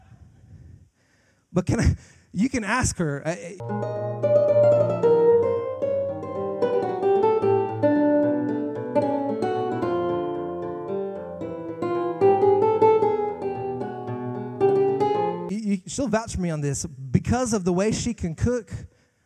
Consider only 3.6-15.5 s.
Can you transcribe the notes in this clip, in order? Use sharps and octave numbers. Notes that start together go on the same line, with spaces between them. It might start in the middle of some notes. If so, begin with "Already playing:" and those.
Already playing: A#2
G#3
D#5
A#2
G#3 D5
D#5
A#2 D5
F5
E5
F3 D#5
E5
D#3 A#4
G2
C5
G2
G2 C#5
D#3
C5
G3
F#3 B4
G4
F#4
F#3
G4
A3
A4
A2 G4
A2
D4
F#3
B2
A3
B2
D4
A3 C#4
A3
F#4
B2
E4
F2 F4
D3
F2
D3
G3
F2
E3 E4
E3
F4
E3
G#2 G4
G#4
G#2
A4
E3
A4
E2 G#4
E2
G4
B2
G#3 F#4
B2
G#3
C#3 G4
F#4
G4
A3
G#4
F3